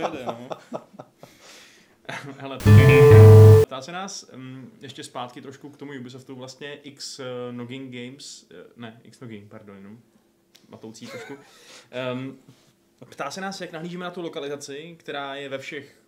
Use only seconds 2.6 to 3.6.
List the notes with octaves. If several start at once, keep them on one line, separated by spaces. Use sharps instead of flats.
G#2 D3
C3
C3
G#2